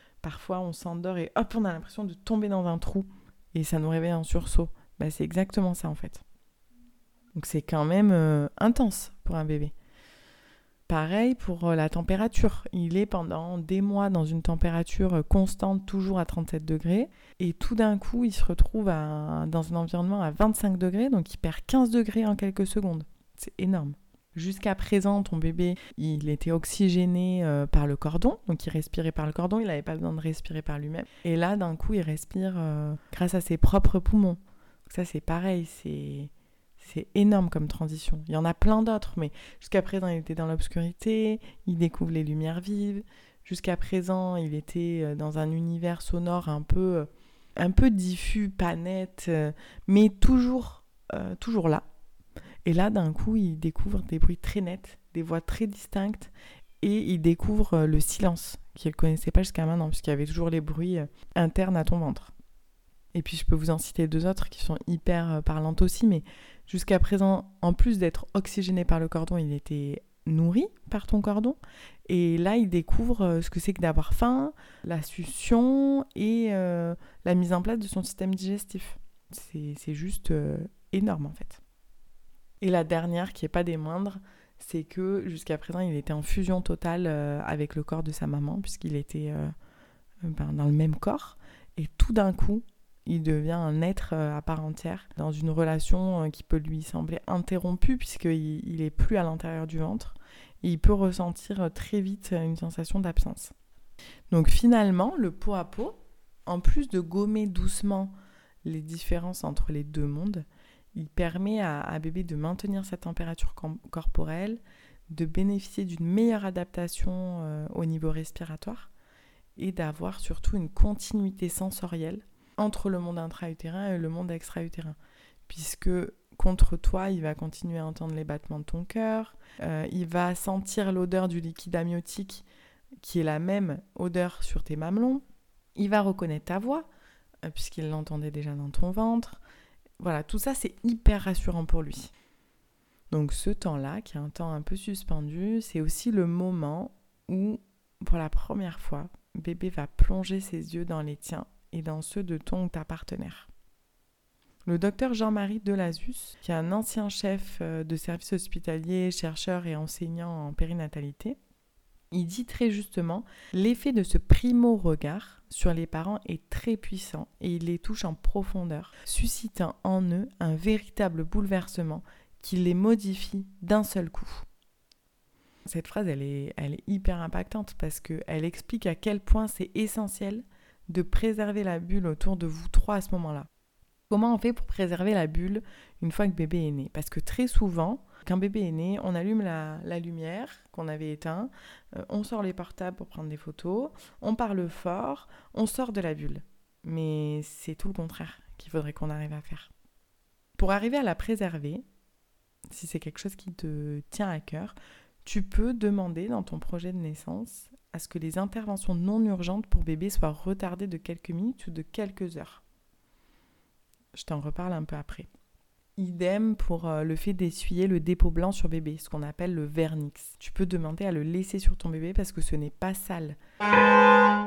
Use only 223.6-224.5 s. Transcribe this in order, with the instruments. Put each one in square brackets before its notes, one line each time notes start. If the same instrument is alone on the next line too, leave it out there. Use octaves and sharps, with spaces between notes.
[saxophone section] G#3
[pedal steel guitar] B4 C5 A5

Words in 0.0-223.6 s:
parfois on s'endort et hop, on a l'impression de tomber dans un trou et ça nous réveille en sursaut. Bah, c'est exactement ça en fait. Donc c'est quand même euh, intense pour un bébé. Pareil pour euh, la température. Il est pendant des mois dans une température euh, constante, toujours à 37 degrés. Et tout d'un coup, il se retrouve dans un environnement à 25 degrés, donc il perd 15 degrés en quelques secondes. C'est énorme. Jusqu'à présent, ton bébé, il était oxygéné par le cordon, donc il respirait par le cordon, il n'avait pas besoin de respirer par lui-même. Et là, d'un coup, il respire grâce à ses propres poumons. Ça, c'est pareil, c'est c'est énorme comme transition. Il y en a plein d'autres, mais jusqu'à présent, il était dans l'obscurité, il découvre les lumières vives. Jusqu'à présent, il était euh, dans un univers sonore un peu, euh, un peu diffus, pas net, euh, mais toujours, toujours là. Et là, d'un coup, il découvre des bruits très nets, des voix très distinctes, et il découvre le silence qu'il ne connaissait pas jusqu'à maintenant, puisqu'il y avait toujours les bruits internes à ton ventre. Et puis je peux vous en citer deux autres qui sont hyper euh, parlantes aussi, mais jusqu'à présent, en plus d'être oxygéné par le cordon, il était nourri par ton cordon. Et là, il découvre euh, ce que c'est que d'avoir faim, la succion et euh, la mise en place de son système digestif. C'est juste énorme en fait. Et la dernière, qui n'est pas des moindres, c'est que jusqu'à présent, il était en fusion totale avec le corps de sa maman, puisqu'il était ben, dans le même corps. Et tout d'un coup, il devient un être euh, à part entière dans une relation euh, qui peut lui sembler interrompue puisqu'il il est plus à l'intérieur du ventre et il peut ressentir euh, très vite une sensation d'absence. Donc finalement, le pot à pot, en plus de gommer doucement les différences entre les deux mondes, il permet à, bébé de maintenir sa température corporelle, de bénéficier d'une meilleure adaptation au niveau respiratoire et d'avoir surtout une continuité sensorielle entre le monde intra-utérin et le monde extra-utérin. Puisque contre toi, il va continuer à entendre les battements de ton cœur, euh, il va sentir l'odeur du liquide amniotique qui est la même odeur sur tes mamelons, il va reconnaître ta voix, euh, puisqu'il l'entendait déjà dans ton ventre. Voilà, tout ça c'est hyper rassurant pour lui. Donc ce temps-là, qui est un temps un peu suspendu, c'est aussi le moment où, pour la première fois, bébé va plonger ses yeux dans les tiens et dans ceux de ton ou ta partenaire. Le docteur Jean-Marie Delazus, qui est un ancien chef euh, de service hospitalier, chercheur et enseignant en périnatalité, il dit très justement l'effet de ce primo regard sur les parents est très puissant et il les touche en profondeur, suscitant en eux un véritable bouleversement qui les modifie d'un seul coup. Cette phrase, elle est, elle est hyper impactante parce qu'elle explique à quel point c'est essentiel de préserver la bulle autour de vous trois à ce moment-là. Comment on fait pour préserver la bulle une fois que bébé est né? Parce que très souvent, quand bébé est né, on allume la, lumière qu'on avait éteinte, euh, on sort les portables pour prendre des photos, on parle fort, on sort de la bulle. Mais c'est tout le contraire qu'il faudrait qu'on arrive à faire. Pour arriver à la préserver, si c'est quelque chose qui te tient à cœur, tu peux demander dans ton projet de naissance à ce que les interventions non urgentes pour bébé soient retardées de quelques minutes ou de quelques heures. Je t'en reparle un peu après. Idem pour euh, le fait d'essuyer le dépôt blanc sur bébé, ce qu'on appelle le vernix. Tu peux demander à le laisser sur ton bébé parce que ce n'est pas sale.